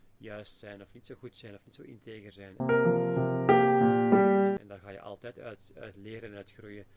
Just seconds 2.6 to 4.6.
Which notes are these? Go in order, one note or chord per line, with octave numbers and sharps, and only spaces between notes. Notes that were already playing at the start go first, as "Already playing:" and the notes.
Already playing: C3 A#3
A#4
F3
C3
A#3 G4
A#2
G3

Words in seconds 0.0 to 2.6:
juist zijn, of niet zo goed zijn, of niet zo integer zijn.